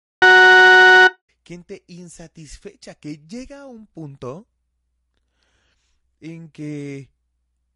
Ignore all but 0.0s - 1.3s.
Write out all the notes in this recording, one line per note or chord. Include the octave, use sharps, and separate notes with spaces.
F#4 F#5 A#5